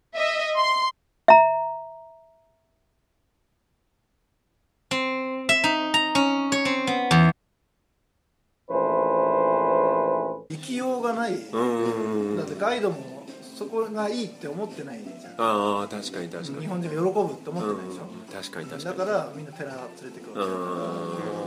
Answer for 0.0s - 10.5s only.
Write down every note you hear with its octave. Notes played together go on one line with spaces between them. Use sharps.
D#5 E5
C6
E5 A#5
C4
E5
D#4
A#5
C#4
C#5
C4
B3
E2
A#1 E3 A3 C#4 B4 C5